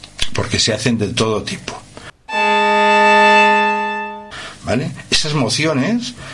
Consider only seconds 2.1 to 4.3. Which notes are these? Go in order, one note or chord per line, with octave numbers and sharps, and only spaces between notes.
G#3 A5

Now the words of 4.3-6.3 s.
¿Vale? Esas mociones